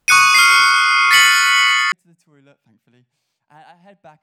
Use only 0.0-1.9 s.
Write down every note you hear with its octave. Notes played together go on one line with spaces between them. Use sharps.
C#6 D#6 F#6 C#7 D#7
F6 C7
A6 B6 C#7 F#7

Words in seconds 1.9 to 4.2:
to the toilet, thankfully. And I head back